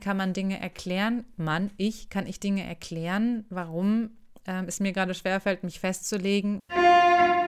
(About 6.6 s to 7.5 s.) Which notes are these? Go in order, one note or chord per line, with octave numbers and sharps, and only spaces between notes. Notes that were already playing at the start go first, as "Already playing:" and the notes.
F4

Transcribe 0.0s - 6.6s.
kann man Dinge erklären. Mann, ich kann ich Dinge erklären, warum ähm, es mir gerade schwerfällt, mich festzulegen,